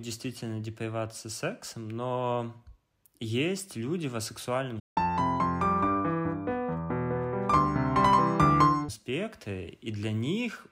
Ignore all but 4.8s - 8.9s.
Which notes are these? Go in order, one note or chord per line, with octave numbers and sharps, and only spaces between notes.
F2 A5
C3 B5
F2 C6
G3 D6
G2 D6
E3
G2
B3
E2
B2
B3
G3
D6
D2 C6
C3
G3 C6
B5
C6
E3
D2 D6
D3 C6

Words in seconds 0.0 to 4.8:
действительно депривация сексом, но есть люди в асексуальном